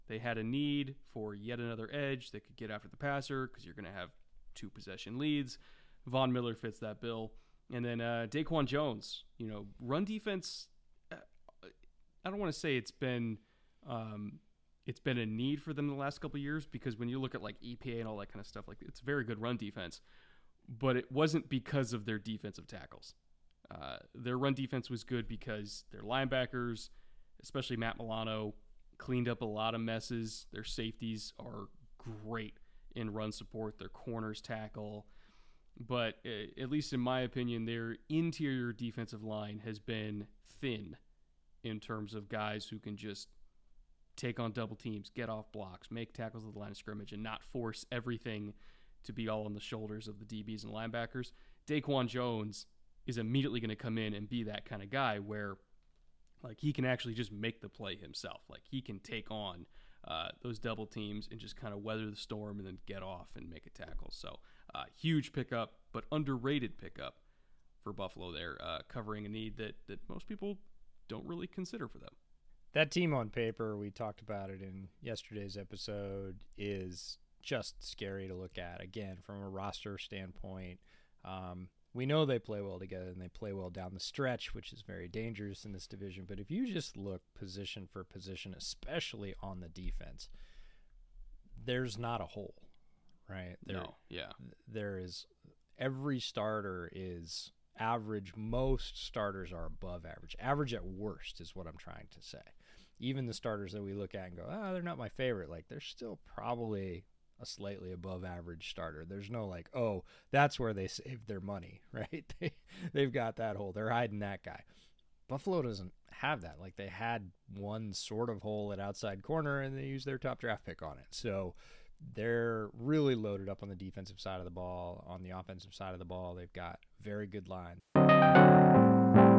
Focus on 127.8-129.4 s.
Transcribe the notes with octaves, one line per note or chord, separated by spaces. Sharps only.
D3 F#3 C4 D#5
D#5
G5
D3 F#3 C4 F#5
A2 G3 C4
A2 G3 C4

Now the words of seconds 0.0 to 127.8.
They had a need for yet another edge that could get after the passer because you're going to have two possession leads. Von Miller fits that bill. And then uh, Daquan Jones, you know, run defense. uh, I don't want to say it's been um, it's been a need for them the last couple years because when you look at like EPA and all that kind of stuff, like it's very good run defense, but it wasn't because of their defensive tackles. Uh, their run defense was good because their linebackers, especially Matt Milano, cleaned up a lot of messes. Their safeties are great in run support. Their corners tackle. But uh, at least in my opinion, their interior defensive line has been thin in terms of guys who can just take on double teams, get off blocks, make tackles at the line of scrimmage, and not force everything to be all on the shoulders of the DBs and linebackers. Daquan Jones is immediately going to come in and be that kind of guy where like he can actually just make the play himself. Like he can take on uh, those double teams and just kind of weather the storm and then get off and make a tackle. So uh, huge pickup, but underrated pickup for Buffalo there, uh, covering a need that that most people don't really consider for them. That team on paper, we talked about it in yesterday's episode, is just scary to look at. Again, from a roster standpoint, um, we know they play well together and they play well down the stretch, which is very dangerous in this division. But if you just look position for position, especially on the defense, there's not a hole, right? There, no, yeah, there is every starter is average most starters are above average average at worst is what i'm trying to say even the starters that we look at and go ah they're not my favorite like they're still probably a slightly above average starter there's no like oh that's where they saved their money right they, they've got that hole they're hiding that guy buffalo doesn't have that like they had one sort of hole at outside corner and they used their top draft pick on it so they're really loaded up on the defensive side of the ball. On the offensive side of the ball, they've got very good line.